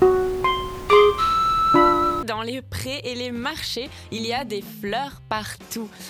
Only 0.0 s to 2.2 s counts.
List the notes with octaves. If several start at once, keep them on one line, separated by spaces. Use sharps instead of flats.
F#4
C6
G#4 C6 D6
E6
D4 F4 B5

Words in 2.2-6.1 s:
dans les prés et les marchés. Il y a des fleurs partout.